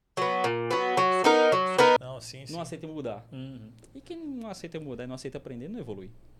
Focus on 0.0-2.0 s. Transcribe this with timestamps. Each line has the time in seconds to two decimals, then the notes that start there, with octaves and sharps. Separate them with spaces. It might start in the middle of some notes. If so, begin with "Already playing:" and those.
0.17 F#3 B3
0.44 A#2
0.71 F#3 B3
0.97 F#3
1.24 B3 D#4 A#4
1.52 F#3
1.79 B3 D#4 A#4